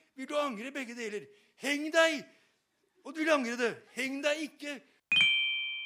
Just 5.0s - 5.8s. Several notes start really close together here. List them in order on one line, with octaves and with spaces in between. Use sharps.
D#7 G7 D7